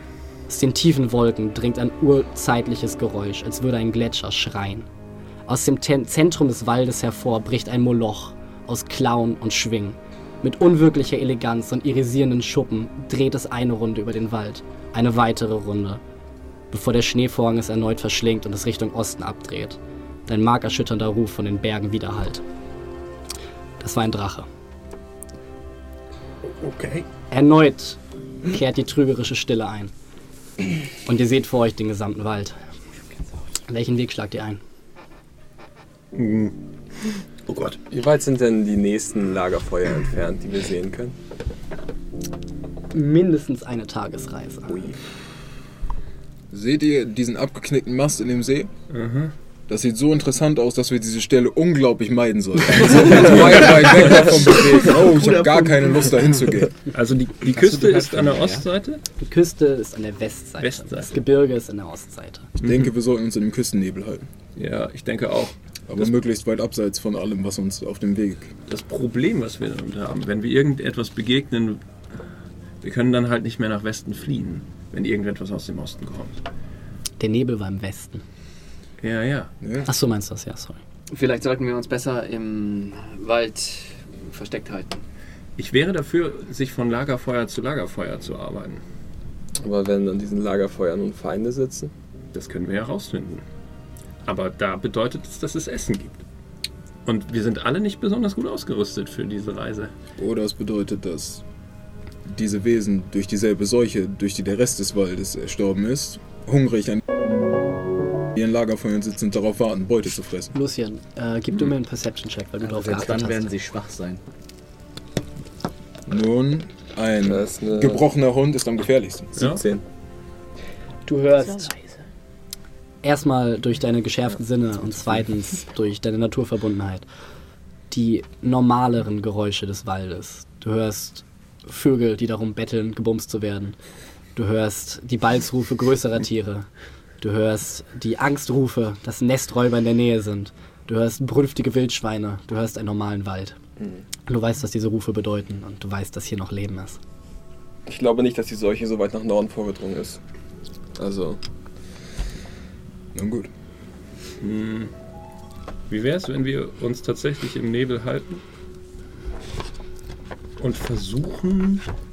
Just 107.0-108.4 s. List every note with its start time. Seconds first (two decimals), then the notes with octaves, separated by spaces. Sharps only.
107.08 B3 C#5
107.19 A2 C#5
107.31 B4
107.38 F#3 C#5
107.53 C#3 C#5
107.69 F#2
107.84 F#3
107.99 D3
108.14 E4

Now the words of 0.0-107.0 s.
Aus den tiefen Wolken dringt ein urzeitliches Geräusch, als würde ein Gletscher schreien. Aus dem Ten Zentrum des Waldes hervor bricht ein Moloch aus Klauen und Schwingen. Mit unwirklicher Eleganz und irisierenden Schuppen dreht es eine Runde über den Wald, eine weitere Runde, bevor der Schneevorhang es erneut verschlingt und es Richtung Osten abdreht. Dein markerschütternder Ruf von den Bergen widerhallt. Das war ein Drache. Okay. Erneut kehrt die trügerische Stille ein. Und ihr seht vor euch den gesamten Wald. Welchen Weg schlagt ihr ein? Oh Gott. Wie weit sind denn die nächsten Lagerfeuer entfernt, die wir sehen können? Mindestens eine Tagesreise. Seht ihr diesen abgeknickten Mast in dem See? Das sieht so interessant aus, dass wir diese Stelle unglaublich meiden sollten. Uns weit, weit weg davon bewegen. Oh, ich habe gar keine Lust, dahin zu gehen. Also die, die Küste ist an der Ostseite? Die Küste ist an der Westseite. Westseite. Das Gebirge ist an der Ostseite. Ich denke, wir sollten uns in dem Küstennebel halten. Ja, ich denke auch. Aber möglichst weit abseits von allem, was uns auf dem Weg. Das Problem, was wir damit haben, wenn wir irgendetwas begegnen, wir können dann halt nicht mehr nach Westen fliehen, wenn irgendetwas aus dem Osten kommt. Der Nebel war im Westen. Ja, ja. Ja? Ach so meinst du das? Ja, sorry. Vielleicht sollten wir uns besser im Wald versteckt halten. Ich wäre dafür, sich von Lagerfeuer zu Lagerfeuer zu arbeiten. Aber wenn an diesen Lagerfeuern nun Feinde sitzen? Das können wir herausfinden. Aber da bedeutet es, dass es Essen gibt. Und wir sind alle nicht besonders gut ausgerüstet für diese Reise. Oder es bedeutet, dass diese Wesen durch dieselbe Seuche, durch die der Rest des Waldes erstorben ist, hungrig an